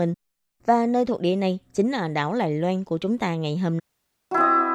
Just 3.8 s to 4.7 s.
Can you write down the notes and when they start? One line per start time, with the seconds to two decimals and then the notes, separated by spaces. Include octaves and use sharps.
4.31 F#4
4.34 E4
4.37 C4
4.40 D#5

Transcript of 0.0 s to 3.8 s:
mình. Và nơi thuộc địa này chính là đảo Lài Loan của chúng ta ngày hôm